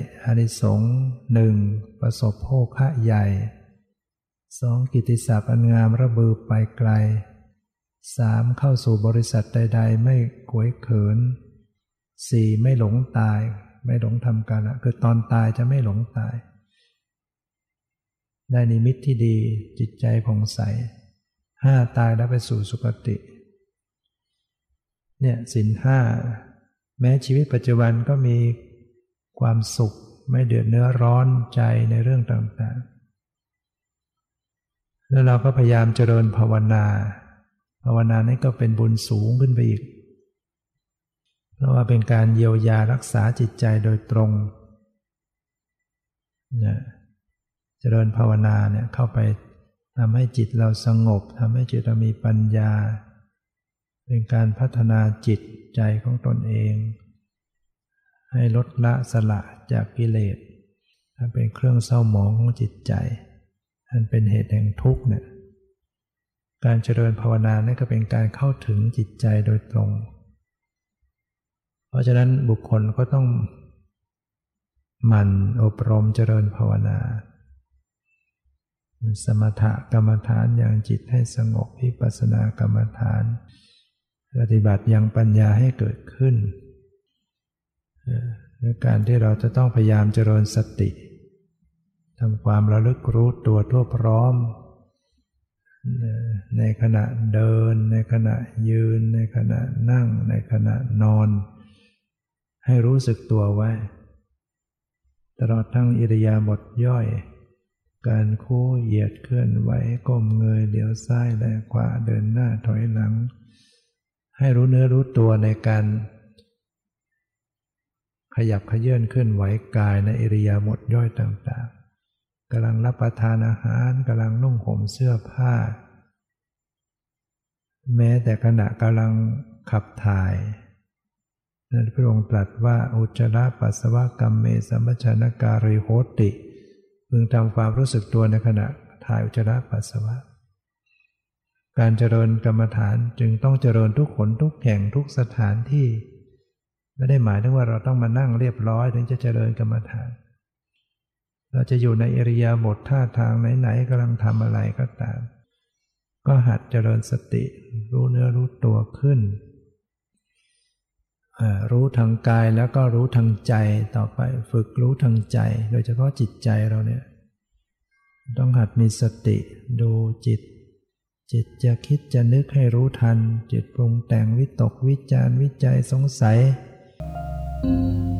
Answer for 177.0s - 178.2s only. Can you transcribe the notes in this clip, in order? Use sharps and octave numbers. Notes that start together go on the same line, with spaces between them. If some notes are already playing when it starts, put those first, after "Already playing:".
Already playing: C2 C3 D#3 D#5 F5
F5
G#1 G2 F3 C4